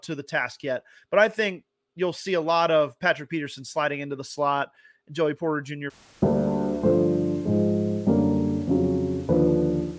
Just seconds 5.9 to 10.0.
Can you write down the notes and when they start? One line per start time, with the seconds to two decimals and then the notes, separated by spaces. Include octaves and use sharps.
6.22 D2 D3 G3 A#3
6.83 G2 D3 F3 A3 C5
7.45 G#2 F3 G#3
8.06 F#2 D3 G3 A#3
8.67 F2 C#3 F#3
9.29 D#2 D3 F3 B4